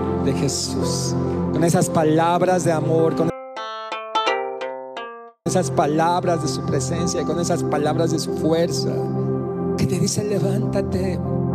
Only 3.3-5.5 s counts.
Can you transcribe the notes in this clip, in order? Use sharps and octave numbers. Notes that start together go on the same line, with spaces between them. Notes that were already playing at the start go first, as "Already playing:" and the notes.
Already playing: C4
A3
A3
A4
C3 G4 A#4
C3
A#3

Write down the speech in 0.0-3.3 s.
de Jesús. Con esas palabras de amor, con